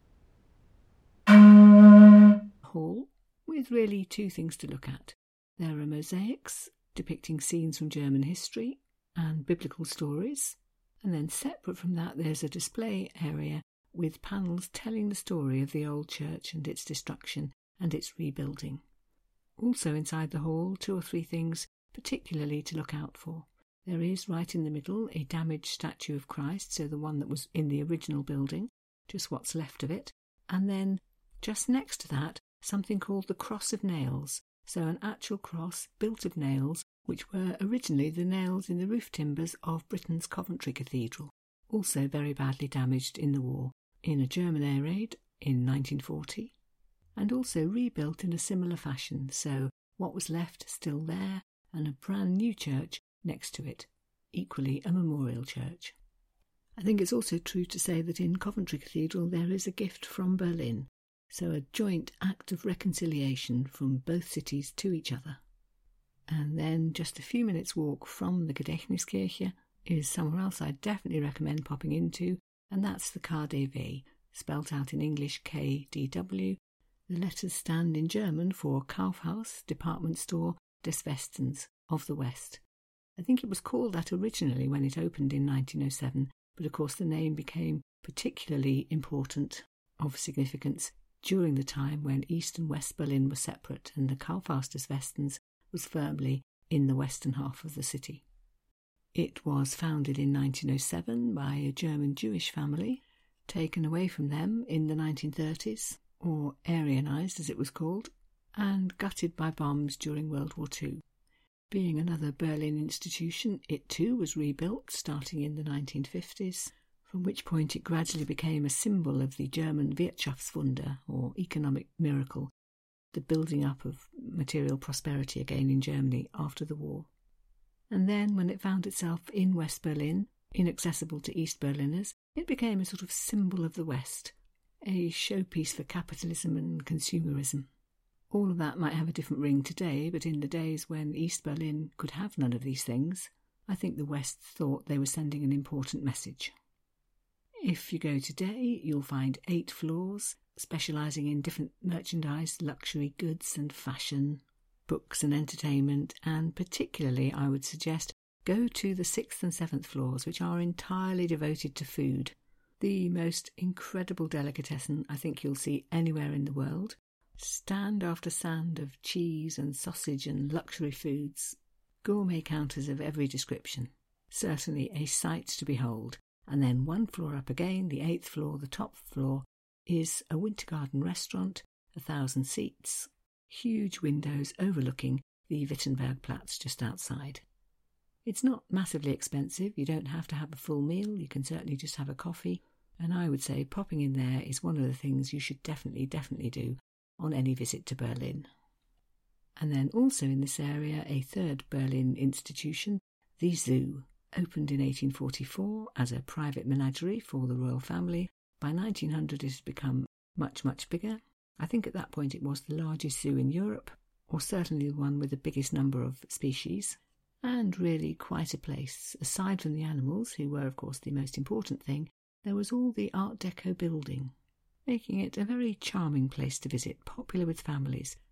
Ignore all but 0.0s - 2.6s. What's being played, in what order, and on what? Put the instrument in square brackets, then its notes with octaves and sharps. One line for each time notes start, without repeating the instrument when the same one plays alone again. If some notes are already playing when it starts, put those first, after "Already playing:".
[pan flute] G#3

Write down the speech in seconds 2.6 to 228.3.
hall with really two things to look at. There are mosaics depicting scenes from German history and biblical stories, and then separate from that, there's a display area with panels telling the story of the old church and its destruction and its rebuilding. Also inside the hall, two or three things particularly to look out for. There is right in the middle a damaged statue of Christ, so the one that was in the original building, just what's left of it. And then just next to that, something called the Cross of Nails, so an actual cross built of nails which were originally the nails in the roof timbers of Britain's Coventry Cathedral, also very badly damaged in the war, in a German air raid in 1940, and also rebuilt in a similar fashion, so what was left still there, and a brand new church next to it, equally a memorial church. I think it's also true to say that in Coventry Cathedral there is a gift from Berlin, so a joint act of reconciliation from both cities to each other. And then just a few minutes' walk from the Gedächtniskirche is somewhere else I definitely recommend popping into, and that's the KaDeWe, spelt out in English KDW, The letters stand in German for Kaufhaus, department store, des Westens, of the West. I think it was called that originally when it opened in 1907, but of course the name became particularly important of significance during the time when East and West Berlin were separate and the Kaufhaus des Westens was firmly in the western half of the city. It was founded in 1907 by a German Jewish family, taken away from them in the 1930s, or Aryanized as it was called, and gutted by bombs during World War II. Being another Berlin institution, it too was rebuilt starting in the 1950s, from which point it gradually became a symbol of the German Wirtschaftswunder, or economic miracle, the building up of material prosperity again in Germany after the war. And then, when it found itself in West Berlin, inaccessible to East Berliners, it became a sort of symbol of the West, a showpiece for capitalism and consumerism. All of that might have a different ring today, but in the days when East Berlin could have none of these things, I think the West thought they were sending an important message. If you go today, you'll find eight floors, specialising in different merchandise, luxury goods and fashion, books and entertainment, and particularly, I would suggest, go to the sixth and seventh floors, which are entirely devoted to food. The most incredible delicatessen I think you'll see anywhere in the world, Stand after stand of cheese and sausage and luxury foods, gourmet counters of every description. Certainly a sight to behold. And then one floor up again, the eighth floor, the top floor, is a winter garden restaurant, a thousand seats, huge windows overlooking the Wittenbergplatz just outside. It's not massively expensive. You don't have to have a full meal. You can certainly just have a coffee. And I would say popping in there is one of the things you should definitely, definitely do on any visit to Berlin. And then also in this area, a third Berlin institution, the Zoo, opened in 1844 as a private menagerie for the royal family. By 1900 it had become much, much bigger. I think at that point it was the largest zoo in Europe, or certainly the one with the biggest number of species, and really quite a place. Aside from the animals, who were of course the most important thing, there was all the Art Deco building, making it a very charming place to visit, popular with families,